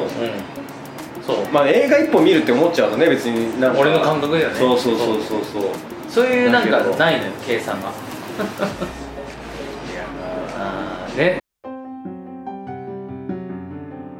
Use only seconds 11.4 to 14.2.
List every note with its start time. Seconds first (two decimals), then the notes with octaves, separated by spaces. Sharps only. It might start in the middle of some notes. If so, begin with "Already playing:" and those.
11.64 C4 C5
11.84 C4
12.05 F#3
12.26 C4
12.46 G3 G5
12.67 C3 F#5
12.87 G3
13.08 C3
13.29 F#3
13.49 F#2
13.71 D3
13.91 C4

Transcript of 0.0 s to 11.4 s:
んそう。まあ映画一本見るって思っちゃうとね別になんか。俺の感覚だよね。そうそうそうそうそう。そういうなんかないのよ計算がね。